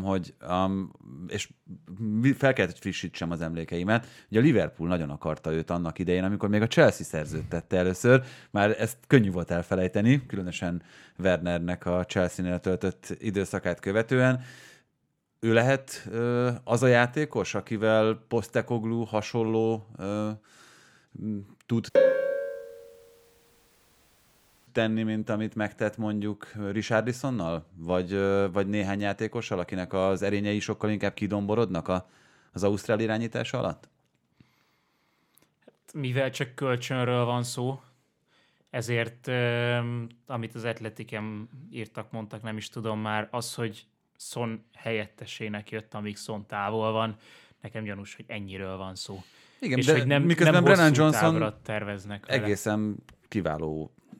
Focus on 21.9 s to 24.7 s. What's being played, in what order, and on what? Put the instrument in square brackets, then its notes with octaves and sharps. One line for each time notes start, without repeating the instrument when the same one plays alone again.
[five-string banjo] A#4 C5 C#5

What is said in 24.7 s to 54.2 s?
tenni, mint amit megtett mondjuk Richardisonnal? Vagy, vagy néhány játékossal, akinek az erényei sokkal inkább kidomborodnak a, az Ausztrál irányítása alatt? Hát, mivel csak kölcsönről van szó, ezért, amit az Atletikem írtak, mondtak, nem is tudom már, az, hogy Son helyettesének jött, amíg Son távol van, nekem gyanús, hogy ennyiről van szó. Igen, és de hogy nem, miközben nem Brennan Johnson terveznek vele. egészen kiváló